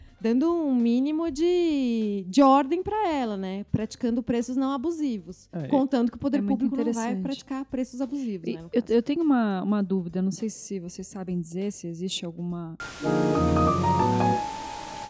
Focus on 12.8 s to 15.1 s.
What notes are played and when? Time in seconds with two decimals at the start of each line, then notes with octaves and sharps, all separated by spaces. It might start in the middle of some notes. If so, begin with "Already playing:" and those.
Already playing: F6
13.02 D3 F3 A#3 D#4 G#4
13.35 E2 C#3 F3 A#3 D#4 D#6
13.56 D#6
13.67 F#2 C#3 F3 D6
13.83 A#5
13.99 A2 F#3 B3 A5
14.20 G#5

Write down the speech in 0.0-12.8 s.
dando um mínimo de, de ordem para ela, né? Praticando preços não abusivos. É, contando que o poder é público não vai praticar preços abusivos. E né, eu, eu tenho uma, uma dúvida, não sei se vocês sabem dizer se existe alguma